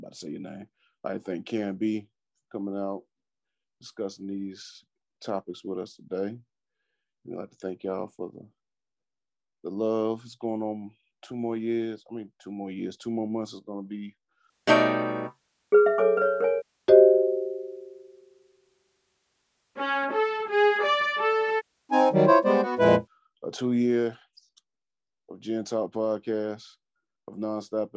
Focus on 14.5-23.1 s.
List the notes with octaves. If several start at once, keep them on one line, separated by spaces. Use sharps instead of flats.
B2 G3 A3 D#4 C#5 D5
G#4 B4
E5
A4 C#5 G#5 D6
B4 C#5
A#4 C#5 G#5
F#4 G4 C5 D#5
C#4
A4
G#4
D5
A4
C4 D#4 G#5
D#3 F#3 G3
E4 F4 C5 C#5
G3 G#3 B3 C5 D5
B3 F#4
F2 A#2 G#3 E4 B4